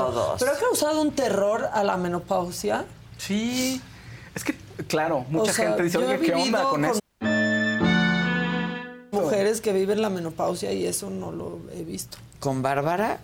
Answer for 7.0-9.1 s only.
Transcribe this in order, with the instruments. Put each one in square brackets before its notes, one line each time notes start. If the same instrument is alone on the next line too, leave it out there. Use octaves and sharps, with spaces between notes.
[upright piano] A2 D#4 [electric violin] A3 A6
[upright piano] D2 F3 [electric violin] D5 F#5
[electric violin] B3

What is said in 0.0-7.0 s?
todos. Pero ha causado un terror a la menopausia. Sí. Es que, claro, mucha O sea, gente dice, oye, ¿qué onda vivido con, esto?